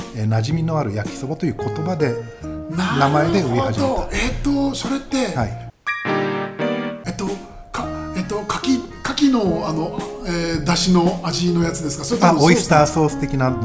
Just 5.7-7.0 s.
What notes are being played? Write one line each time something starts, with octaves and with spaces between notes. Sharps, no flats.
D6 G#6 A#6 D7
A#2 D3 G3 D#4 G4
D#3 G3 A#3 B3 D5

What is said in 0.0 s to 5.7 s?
えー馴染みのある焼きそばという言葉で名前で売り始めた。えっ、とそれって、はい。